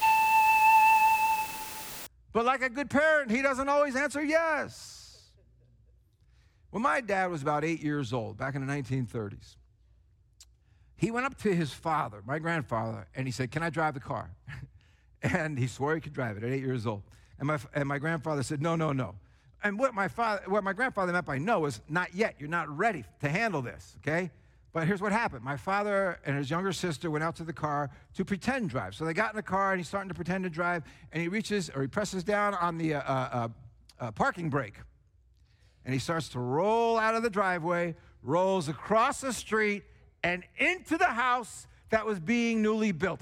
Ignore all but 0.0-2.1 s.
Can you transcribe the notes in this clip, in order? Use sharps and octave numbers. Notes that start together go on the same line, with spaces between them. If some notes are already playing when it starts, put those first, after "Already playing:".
A5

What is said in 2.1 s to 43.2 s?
But like a good parent, He doesn't always answer yes. When my dad was about eight years old, back in the 1930s, he went up to his father, my grandfather, and he said, Can I drive the car? and he swore he could drive it at eight years old. And my, and my grandfather said, No, no, no. And what my, father, what my grandfather meant by no is not yet. You're not ready to handle this, okay? But here's what happened. My father and his younger sister went out to the car to pretend drive. So they got in the car and he's starting to pretend to drive, and he reaches or he presses down on the uh, uh, uh, parking brake. And he starts to roll out of the driveway, rolls across the street, and into the house that was being newly built.